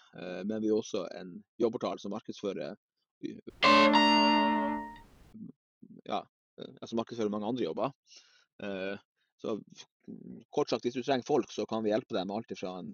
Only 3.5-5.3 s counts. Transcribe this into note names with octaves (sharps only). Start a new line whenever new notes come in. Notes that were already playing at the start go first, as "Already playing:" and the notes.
A3 D4 C#5 C6
A#5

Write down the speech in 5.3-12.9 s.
ja, eh, altså markedsfører mange andre jobber. Eh, så kort sagt, hvis du trenger folk, så kan vi hjelpe deg med alt fra en